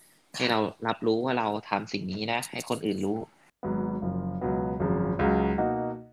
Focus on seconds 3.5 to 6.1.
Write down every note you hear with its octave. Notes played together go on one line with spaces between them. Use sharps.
G#1 G#2 F#3 B3
F#1 F#2 F3
C#2 B2 F#3 B3
G#1 F#2 C#3 F3
C#2 C#3 F#3
B2 A#3 D#4 F#4